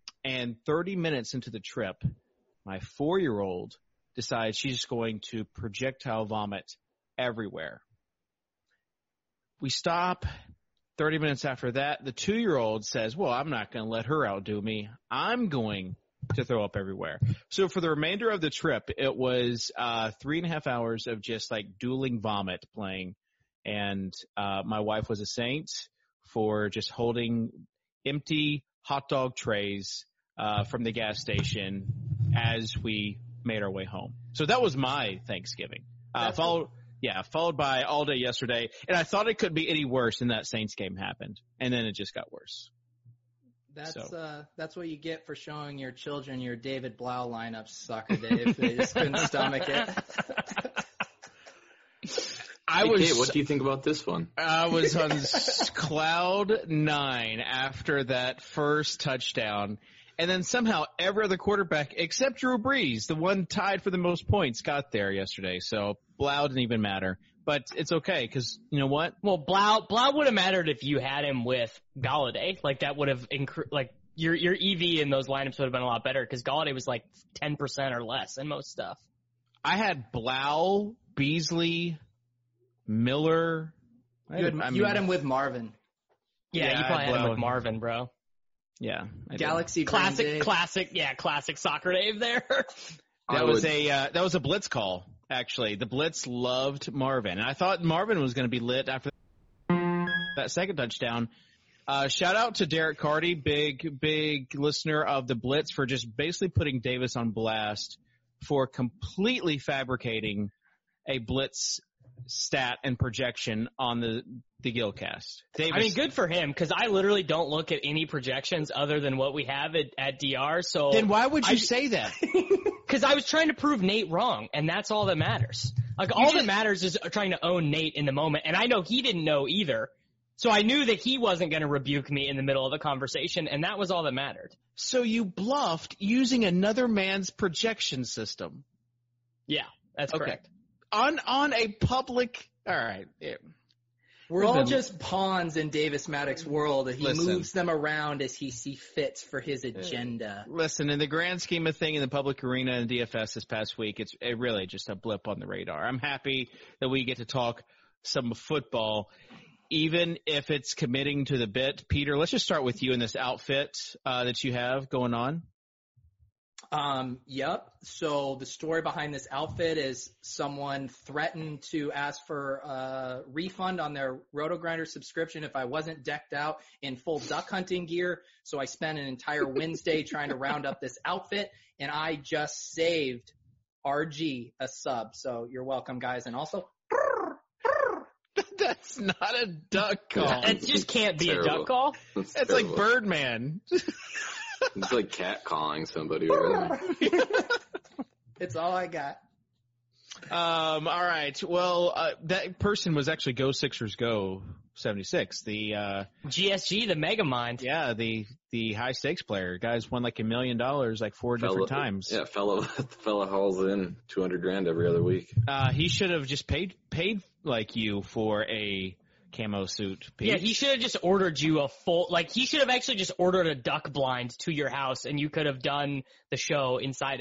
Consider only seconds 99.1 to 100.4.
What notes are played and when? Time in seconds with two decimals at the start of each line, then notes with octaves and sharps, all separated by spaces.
99.69 F3
100.07 G#6